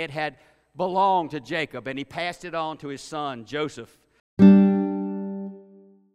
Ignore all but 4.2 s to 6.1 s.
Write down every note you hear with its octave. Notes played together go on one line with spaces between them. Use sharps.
G3 D4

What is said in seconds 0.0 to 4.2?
it had belonged to Jacob and he passed it on to his son Joseph.